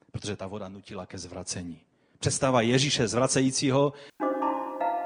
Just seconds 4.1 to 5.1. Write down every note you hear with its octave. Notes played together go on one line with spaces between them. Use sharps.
C#4 D4 F#4 C5 D#5 D6
E4 D5 A5 A#5 C6 D6
B4 D#5 F5 F#5 A5 A#5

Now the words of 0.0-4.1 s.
protože ta voda nutila ke zvracení. Představa Ježíše zvracejícího